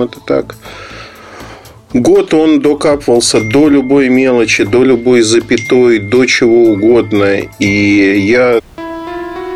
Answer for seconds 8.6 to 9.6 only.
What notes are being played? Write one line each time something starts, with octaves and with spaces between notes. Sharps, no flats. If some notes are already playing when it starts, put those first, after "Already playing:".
E4
F4
F#4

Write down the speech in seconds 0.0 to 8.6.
это так. Год он докапывался до любой мелочи, до любой запятой, до чего угодно. И я